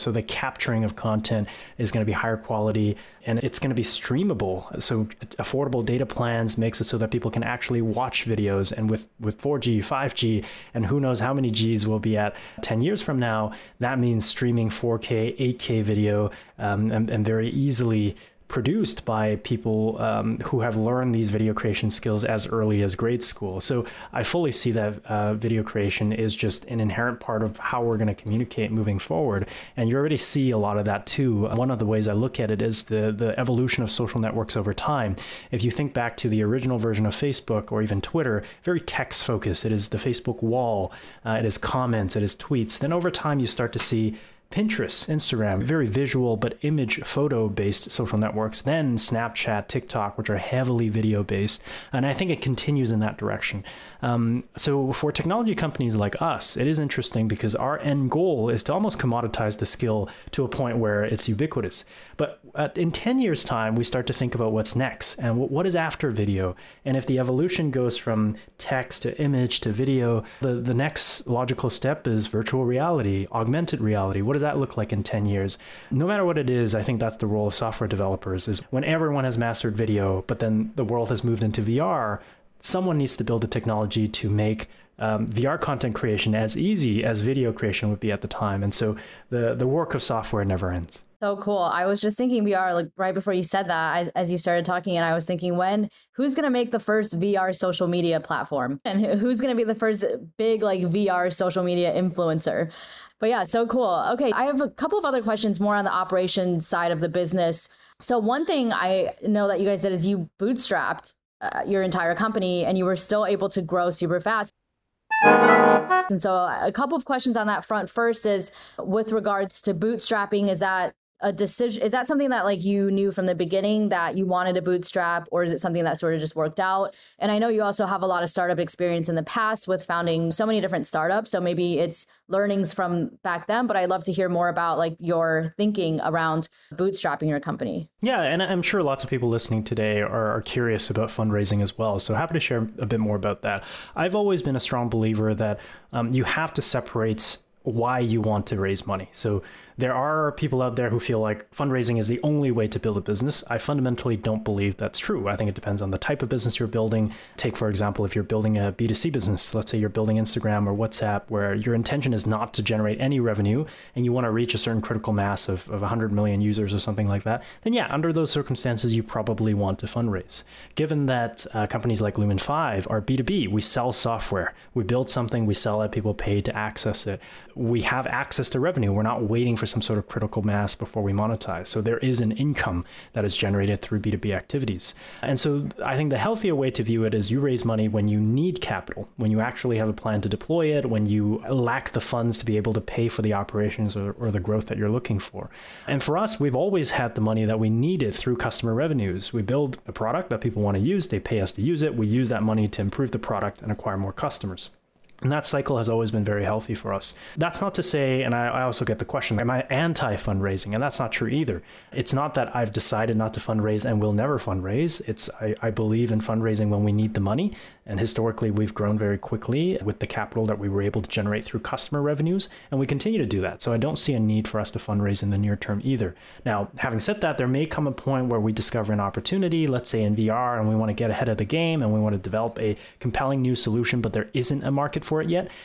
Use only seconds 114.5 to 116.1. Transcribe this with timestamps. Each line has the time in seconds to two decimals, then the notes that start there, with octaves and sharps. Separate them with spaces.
115.11 A5
115.22 D#2 D#3 G#3 B3 G#5
115.43 F#5
115.48 E5
115.90 F#4